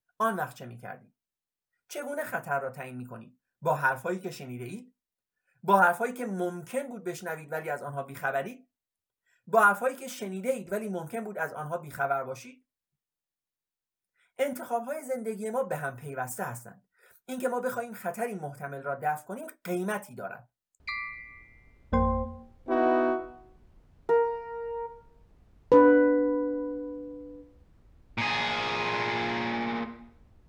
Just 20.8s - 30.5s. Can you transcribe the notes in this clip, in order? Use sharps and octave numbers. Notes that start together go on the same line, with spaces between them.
D6 B6 C7 D7
G#1 F2 A#3 C5 G5 C6
B3 D#4 E4 F#4
A#4
D4 B4
A#2 G#4